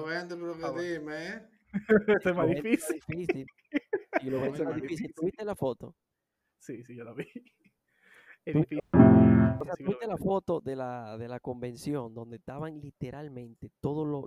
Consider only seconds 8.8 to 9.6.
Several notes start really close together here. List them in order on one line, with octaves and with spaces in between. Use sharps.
F2 C3 A2